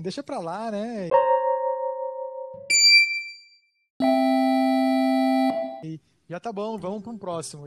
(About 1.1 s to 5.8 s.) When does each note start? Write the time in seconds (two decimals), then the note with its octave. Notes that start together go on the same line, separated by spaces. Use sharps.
1.11 C5 C#5 A#5
2.70 D7
4.00 C4 E5 G5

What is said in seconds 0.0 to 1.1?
Deixa pra lá, né?